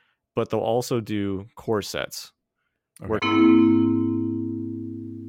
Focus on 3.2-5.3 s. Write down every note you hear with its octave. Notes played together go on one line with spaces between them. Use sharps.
G#2 A#3 C4 E4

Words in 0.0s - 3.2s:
But they'll also do core sets. Where